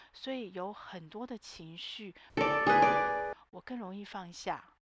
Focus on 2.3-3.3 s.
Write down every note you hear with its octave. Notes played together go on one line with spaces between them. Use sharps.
A4 D5
G#4 B4
D5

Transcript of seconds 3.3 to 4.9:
我更容易放下；